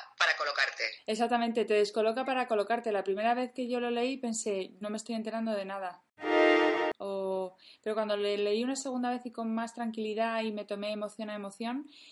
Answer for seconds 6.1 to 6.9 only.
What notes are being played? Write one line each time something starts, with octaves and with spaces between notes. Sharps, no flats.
D#4 F4 G4 A4 A#4 D#5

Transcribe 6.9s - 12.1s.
O... Pero cuando le leí una segunda vez y con más tranquilidad y me tomé emoción a emoción,